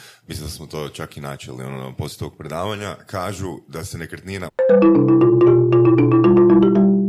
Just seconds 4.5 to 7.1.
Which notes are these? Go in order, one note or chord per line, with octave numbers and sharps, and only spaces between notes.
C5
G3 B4
E4
C3 D4
E4
B2 F4
F4
B2 G4
B2 F4
E4
B2 D4
E4
G3 F4
F4
G3 E4
G4
G3 G4